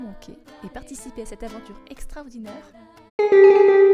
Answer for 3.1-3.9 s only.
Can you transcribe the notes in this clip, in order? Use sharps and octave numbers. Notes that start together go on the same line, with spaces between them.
G#4
G4
G#4
G4
G#4
G4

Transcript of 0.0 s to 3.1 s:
manquer et participer à cette aventure extraordinaire,